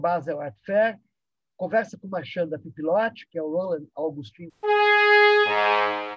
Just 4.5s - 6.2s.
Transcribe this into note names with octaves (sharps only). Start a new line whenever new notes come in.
G#4
G#2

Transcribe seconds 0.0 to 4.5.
Basel Art Fair, Conversa com o Marchand da Pipilote, que é o Roland Augustin,